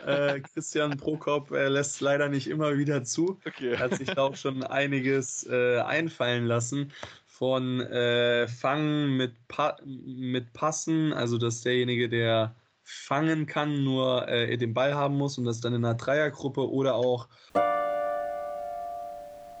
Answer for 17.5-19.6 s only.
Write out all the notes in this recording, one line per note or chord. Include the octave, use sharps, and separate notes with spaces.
D5 F5 F#5